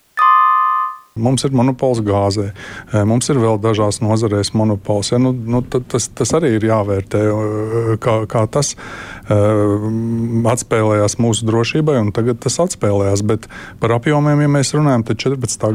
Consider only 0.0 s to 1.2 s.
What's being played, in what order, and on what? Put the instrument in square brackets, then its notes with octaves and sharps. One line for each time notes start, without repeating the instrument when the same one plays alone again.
[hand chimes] C6 D6 D#6 A6